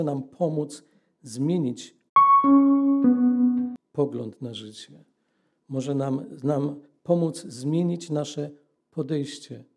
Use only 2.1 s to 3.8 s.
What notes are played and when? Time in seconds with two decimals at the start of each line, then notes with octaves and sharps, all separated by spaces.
2.16 C#6
2.44 C#4
3.04 B3